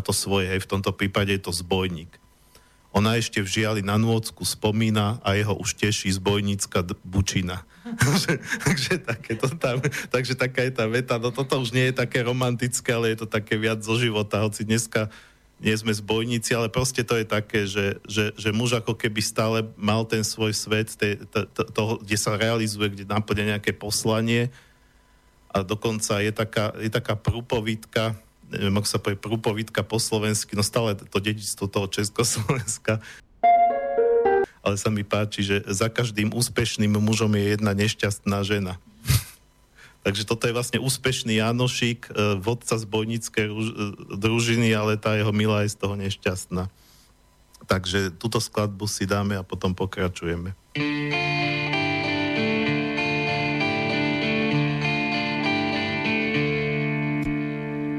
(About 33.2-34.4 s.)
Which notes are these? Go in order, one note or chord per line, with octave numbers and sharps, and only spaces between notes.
F5
C#5
A#4
G4